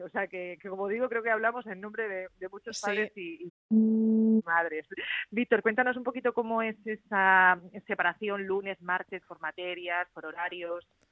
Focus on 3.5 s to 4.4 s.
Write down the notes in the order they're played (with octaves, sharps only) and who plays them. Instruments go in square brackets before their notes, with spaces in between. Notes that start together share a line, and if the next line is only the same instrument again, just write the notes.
[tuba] A3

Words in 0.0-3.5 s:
O sea que, como digo, creo que hablamos en nombre de, muchos padres y, y